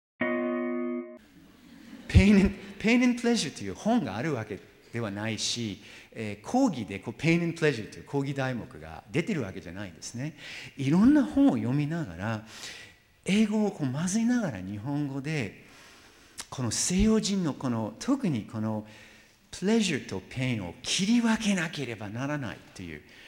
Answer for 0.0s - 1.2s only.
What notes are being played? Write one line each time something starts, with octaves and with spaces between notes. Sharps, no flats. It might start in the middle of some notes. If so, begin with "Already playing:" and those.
B3 F4 C#5 D#5